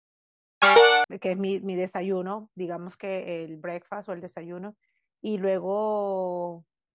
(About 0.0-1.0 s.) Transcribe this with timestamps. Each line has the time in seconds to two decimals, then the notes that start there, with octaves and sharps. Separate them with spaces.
0.62 G3 G#5 C#6 F6
0.76 D4 A#4 F#5